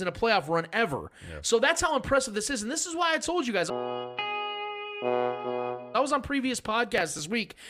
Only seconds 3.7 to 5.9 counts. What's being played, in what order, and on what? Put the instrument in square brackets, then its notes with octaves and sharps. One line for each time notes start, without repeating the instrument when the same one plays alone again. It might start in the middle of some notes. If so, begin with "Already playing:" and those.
Already playing: [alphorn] B2 [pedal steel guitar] G#4
[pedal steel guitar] G#4
[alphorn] B2
B2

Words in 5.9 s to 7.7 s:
I was on previous podcasts this week.